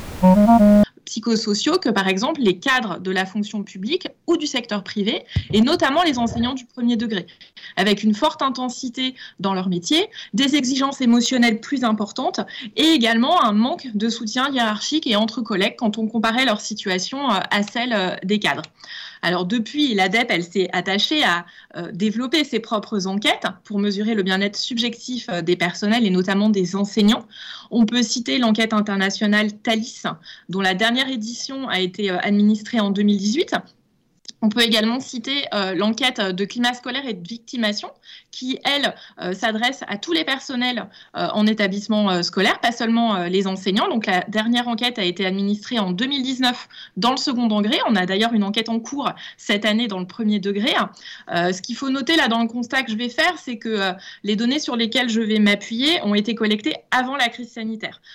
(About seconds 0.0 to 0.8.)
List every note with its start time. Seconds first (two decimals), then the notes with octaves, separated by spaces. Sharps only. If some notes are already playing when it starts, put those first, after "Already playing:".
0.23 F#3
0.36 G#3
0.47 A#3
0.59 G#3